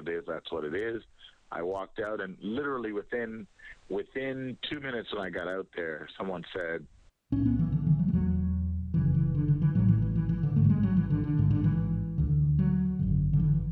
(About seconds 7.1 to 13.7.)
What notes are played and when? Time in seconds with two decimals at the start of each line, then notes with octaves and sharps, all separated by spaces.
7.32 B1 A2 C#4
7.46 B3
7.59 E3
7.72 D3
7.87 E3
7.99 F#3
8.08 G#3
8.13 E1 E2 B2 F#3
8.94 F#1 F#2 C#3 E3
9.15 E3
9.35 D3
9.48 D3
9.62 E3
9.75 A1 A2 F#3
9.88 E3
10.02 E3
10.16 E3
10.29 E3
10.43 D3
10.56 A1 G#2 A3
10.64 F#3
10.70 G#3
10.83 F#3
10.97 E3
11.10 D3
11.24 D3
11.38 A1 G#2
11.51 D3
11.64 E3
12.18 D2 D3
12.59 F#3
12.99 G#1 F#2 D3
13.33 D3
13.39 E3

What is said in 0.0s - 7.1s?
it is, that's what it is. I walked out, and literally within within two minutes when I got out there, someone said,